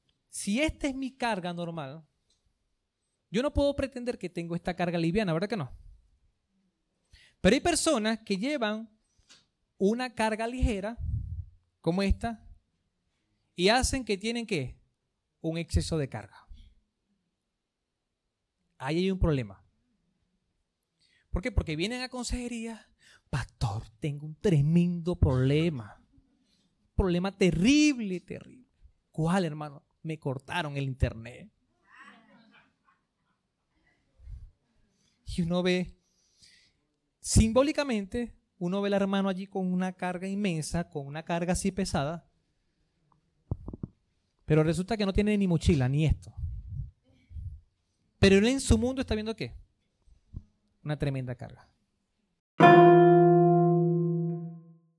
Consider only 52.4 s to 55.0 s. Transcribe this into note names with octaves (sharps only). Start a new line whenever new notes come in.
E3 F4